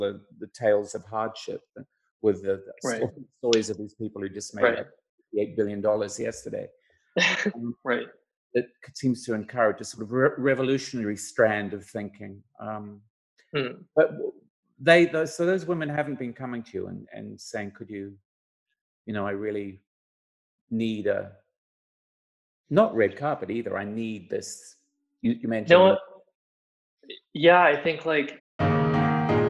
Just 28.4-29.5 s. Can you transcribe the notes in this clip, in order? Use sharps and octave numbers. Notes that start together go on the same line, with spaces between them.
D#2 C#3 A#3 D#4
G#2 D#3 A#3
A#2 G#3 D#4 G#4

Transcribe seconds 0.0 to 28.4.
the, the tales of hardship with the the Right. stories of these people who just made Right. like eight billion dollars yesterday. Um, right. It seems to encourage a sort of re- revolutionary strand of thinking. Um, Hmm. but they, those, so those women haven't been coming to you and, and saying, could you, you know, I really need a, not red carpet either. I need this. You, you mentioned, No, yeah, I think like,